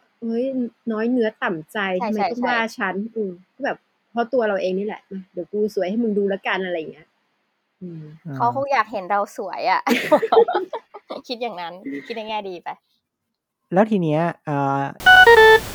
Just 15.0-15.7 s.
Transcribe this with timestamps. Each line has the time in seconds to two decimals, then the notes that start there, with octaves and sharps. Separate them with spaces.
15.06 F#5
15.17 F#5
15.27 A#4
15.37 A4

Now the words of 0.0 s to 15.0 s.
เฮ้ยน้อยเนื้อต่ำใจทำไมต้องว่าฉันอืมก็แบบเพราะตัวเราเองนี่แหละมาเดี๋ยวกูสวยให้มึงดูแล้วกันอะไรอย่างเงี้ยอืมเขาคงอยากเห็นเราสวยอะคิดอย่างนั้นคิดในแง่ดีไปแล้วทีเนี้ยอ่า